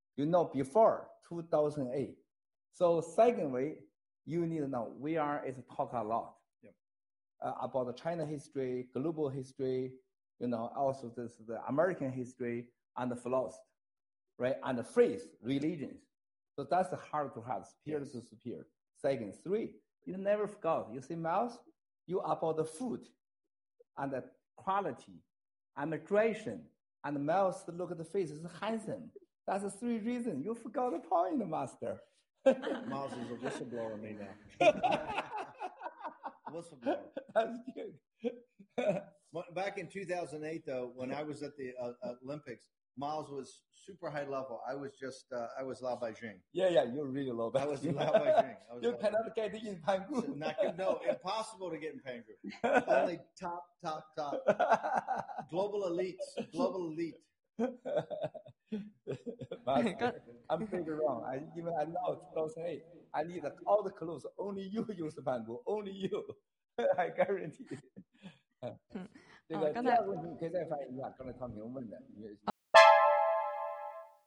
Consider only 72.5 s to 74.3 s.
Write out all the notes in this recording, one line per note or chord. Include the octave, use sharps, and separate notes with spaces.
D5 E5 G#5 A5 C6